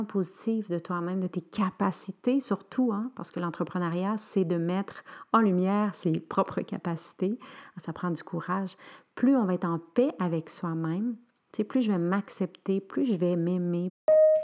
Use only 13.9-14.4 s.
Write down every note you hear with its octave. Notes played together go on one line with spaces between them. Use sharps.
D#5